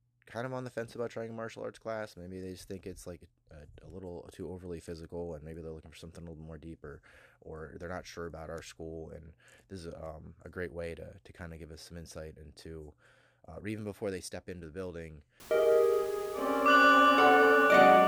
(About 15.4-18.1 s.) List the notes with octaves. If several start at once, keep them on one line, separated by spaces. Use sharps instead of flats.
G4 G#4 A#4 D#5
C4 C#4 D5
D6 F#6 F#7
A4 F#5 B5 E6
F#3 G#3 C#4 D5 D#5 F#5 D7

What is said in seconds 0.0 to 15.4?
kind of on the fence about trying a martial arts class. Maybe they just think it's like a, a, little too overly physical, and maybe they're looking for something a little more deeper, or they're not sure about our school. And this is um, a great way to to kind of give us some insight into, uh, even before they step into the building,